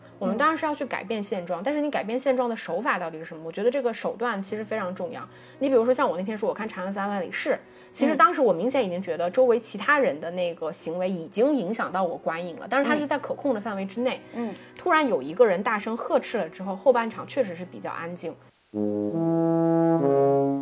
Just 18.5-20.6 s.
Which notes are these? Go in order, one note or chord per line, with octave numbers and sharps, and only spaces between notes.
G#2
E3
C#3